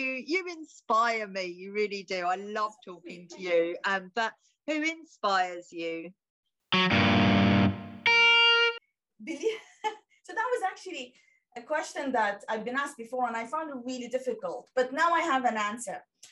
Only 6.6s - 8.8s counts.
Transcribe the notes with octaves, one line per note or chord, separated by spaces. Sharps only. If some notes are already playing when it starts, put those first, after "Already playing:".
F#3
G2 A#2
A#4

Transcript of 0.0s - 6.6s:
You inspire me. You really do. I love talking to you. Um, but who inspires you?